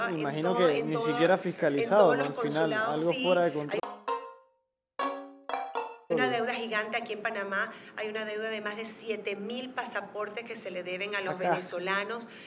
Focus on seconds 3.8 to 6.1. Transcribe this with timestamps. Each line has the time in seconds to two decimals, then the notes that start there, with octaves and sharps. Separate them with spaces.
3.83 G#3
4.08 A#4 C5
4.99 C#4 G4 C#5
5.49 E5 G5
5.75 A#4 A5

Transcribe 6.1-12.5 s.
Hay una deuda gigante aquí en Panamá, hay una deuda de más de 7 mil pasaportes que se le deben a los venezolanos